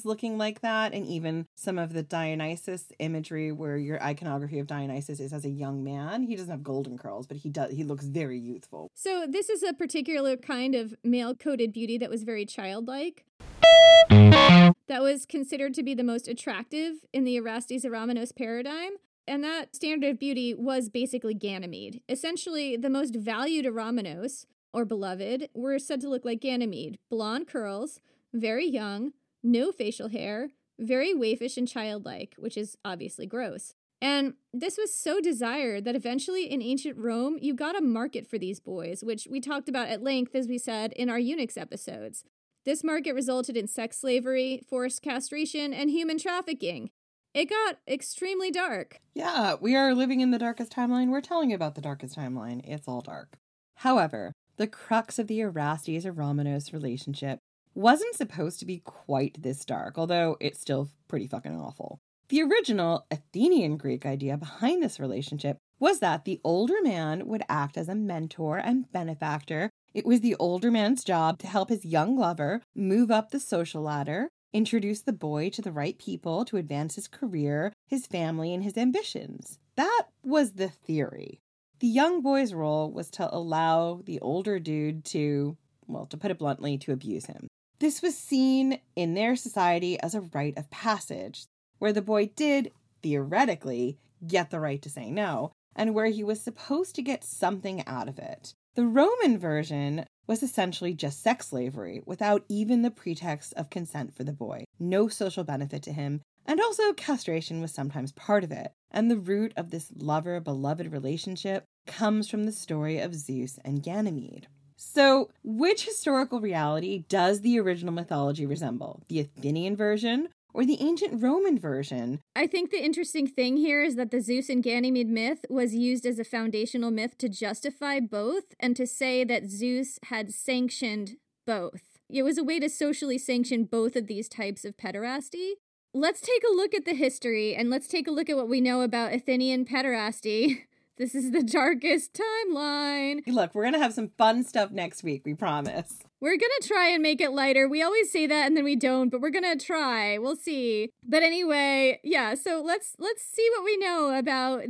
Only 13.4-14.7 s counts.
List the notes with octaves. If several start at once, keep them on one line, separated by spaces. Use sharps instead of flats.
E5
G#2
D#4 C#5
F3